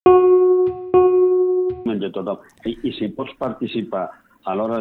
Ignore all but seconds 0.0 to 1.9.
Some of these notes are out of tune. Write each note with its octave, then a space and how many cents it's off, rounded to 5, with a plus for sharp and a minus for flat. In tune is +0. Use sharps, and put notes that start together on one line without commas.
F#4 -20
F#4 -20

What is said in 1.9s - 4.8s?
menja tothom. I, I si pots participar a l'hora